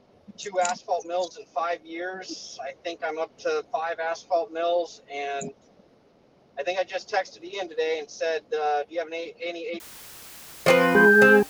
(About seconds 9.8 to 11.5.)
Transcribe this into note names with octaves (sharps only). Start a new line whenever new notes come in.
F3 C4 B4
G#3 G#4 G6
C4